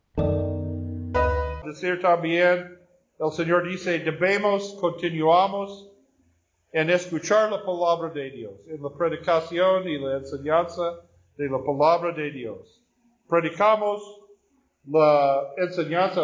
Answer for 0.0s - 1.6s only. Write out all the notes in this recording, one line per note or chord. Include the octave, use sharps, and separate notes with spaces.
F#2 D#3 B3 A4 D5 D#5
D2 B4 D#5